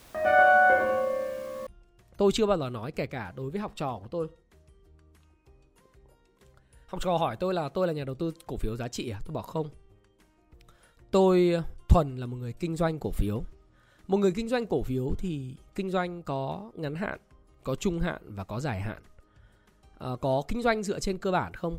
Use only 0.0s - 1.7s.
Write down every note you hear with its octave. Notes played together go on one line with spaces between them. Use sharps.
D#5
D5 F#5
C#5
C5
C#5